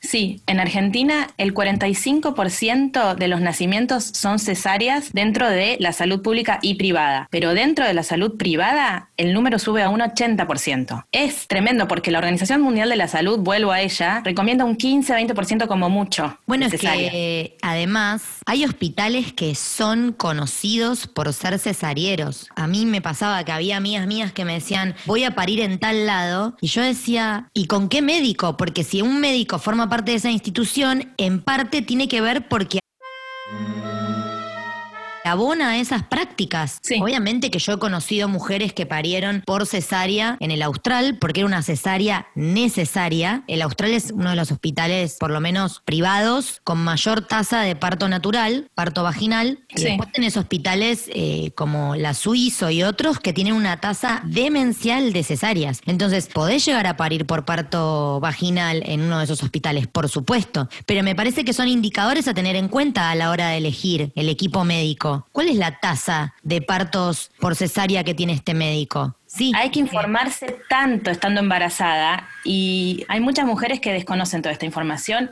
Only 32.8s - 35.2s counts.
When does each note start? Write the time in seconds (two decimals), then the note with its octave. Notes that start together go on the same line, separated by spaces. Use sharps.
33.03 C5
33.45 A2 G#3 A#6
33.84 E5
34.23 D#5
34.56 A#5
34.93 A4 E5